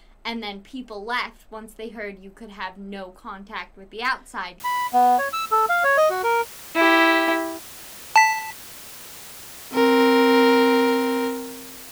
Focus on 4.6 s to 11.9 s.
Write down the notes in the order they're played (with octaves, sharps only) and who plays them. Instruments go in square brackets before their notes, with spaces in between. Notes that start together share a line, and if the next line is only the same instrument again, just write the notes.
[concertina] B5
B3
C#5
E6
A4
F5
C#5
D#5
F#4
A#4
[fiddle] E4 G4
[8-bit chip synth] A5 B6
[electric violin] C4 A#4